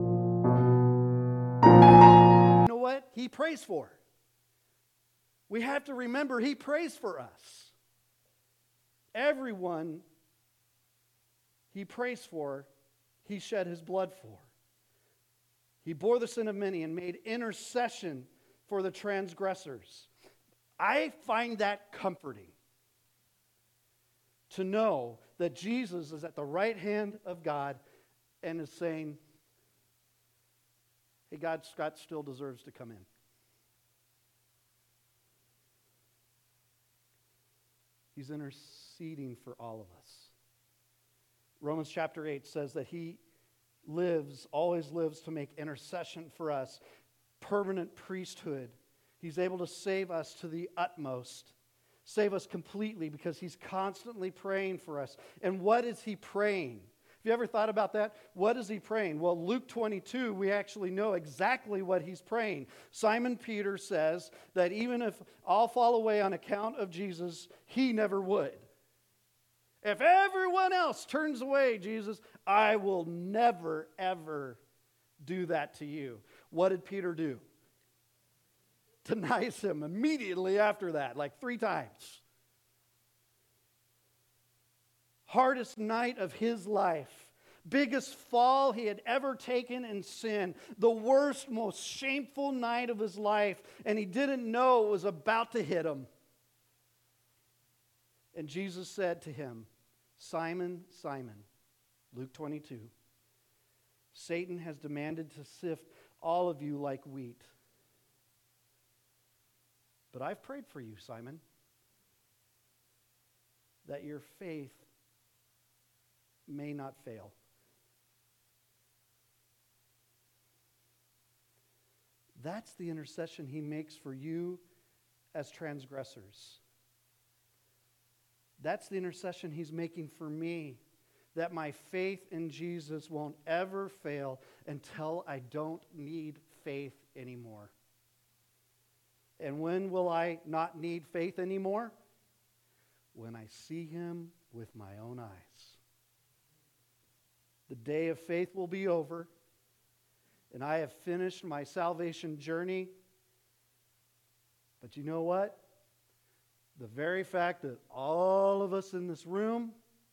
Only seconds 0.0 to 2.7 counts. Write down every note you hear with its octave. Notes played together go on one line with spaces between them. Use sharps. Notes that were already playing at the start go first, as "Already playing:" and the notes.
Already playing: A#2 F3
B2
A#2 F3 A#5
G#5
A#5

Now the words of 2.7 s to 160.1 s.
know what? He prays for. We have to remember he prays for us. Everyone he prays for, he shed his blood for. He bore the sin of many and made intercession for the transgressors. I find that comforting to know that Jesus is at the right hand of God and is saying, Hey, God, Scott still deserves to come in. He's interceding for all of us. Romans chapter 8 says that he lives, always lives to make intercession for us permanent priesthood. He's able to save us to the utmost, save us completely because He's constantly praying for us. And what is He praying? Have you ever thought about that? What is He praying? Well, Luke 22, we actually know exactly what He's praying. Simon Peter says that even if all fall away on account of Jesus, He never would. If everyone else turns away, Jesus, I will never, ever do that to you. What did Peter do? Denies him immediately after that, like three times. Hardest night of his life. Biggest fall he had ever taken in sin. The worst, most shameful night of his life. And he didn't know it was about to hit him. And Jesus said to him, Simon, Simon, Luke 22. Satan has demanded to sift all of you like wheat. But I've prayed for you, Simon, that your faith may not fail. That's the intercession he makes for you as transgressors. That's the intercession he's making for me that my faith in Jesus won't ever fail until I don't need faith anymore. And when will I not need faith anymore? When I see him with my own eyes. The day of faith will be over, and I have finished my salvation journey. But you know what? The very fact that all of us in this room